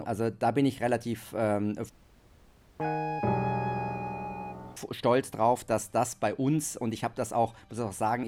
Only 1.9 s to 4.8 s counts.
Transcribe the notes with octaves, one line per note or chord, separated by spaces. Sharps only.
D#3 F#5 G#5
E1 B1 G3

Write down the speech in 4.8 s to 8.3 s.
stolz drauf, dass das bei uns, und ich habe das auch, muss ich auch sagen,